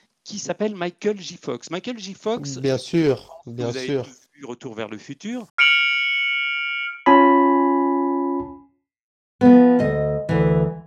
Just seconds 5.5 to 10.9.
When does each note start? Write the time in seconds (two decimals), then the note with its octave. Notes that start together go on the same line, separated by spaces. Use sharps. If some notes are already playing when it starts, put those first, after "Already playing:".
5.58 F6 C#7 D7 F7 F#7
7.06 C#4 F4 G#5 A5 B5
9.41 F3 B3
9.79 D2 D#5
10.29 D2 E3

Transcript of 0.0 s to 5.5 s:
qui s'appelle Michael J. Fox. Michael J. Fox. Bien sûr, bien sûr. Retour vers le futur.